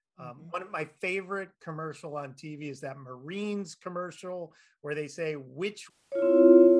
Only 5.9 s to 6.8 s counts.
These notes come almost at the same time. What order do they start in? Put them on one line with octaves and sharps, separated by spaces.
C#5 F4 E4 C4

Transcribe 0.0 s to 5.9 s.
Um, mm-hmm. One of my favorite commercial on TV is that Marines commercial where they say, "Which